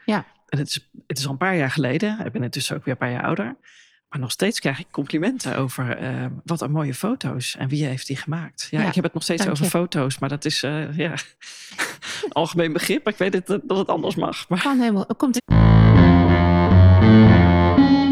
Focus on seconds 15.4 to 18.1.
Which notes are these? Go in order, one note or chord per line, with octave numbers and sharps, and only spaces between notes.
A1
F2
F2
F#2
A2
F2
C#4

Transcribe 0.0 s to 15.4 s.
Ja. En het is, het is al een paar jaar geleden. Ik ben intussen ook weer een paar jaar ouder. Maar nog steeds krijg ik complimenten over eh, wat een mooie foto's. En wie heeft die gemaakt? Ja, Ja, ik heb het nog steeds over je. foto's. Maar dat is eh, ja, algemeen begrip. Ik weet het, dat het anders mag. Maar Kan helemaal, het komt Ja.